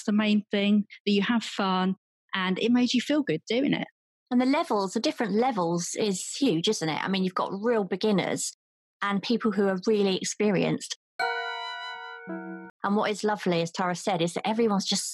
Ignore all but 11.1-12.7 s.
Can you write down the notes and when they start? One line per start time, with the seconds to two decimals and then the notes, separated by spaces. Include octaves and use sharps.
11.19 A#4 F5 F#5 B5 F6 F#6
12.27 F#3 E4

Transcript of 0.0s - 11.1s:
the main thing, that you have fun and it made you feel good doing it. And the levels, the different levels is huge, isn't it? I mean, you've got real beginners and people who are really experienced.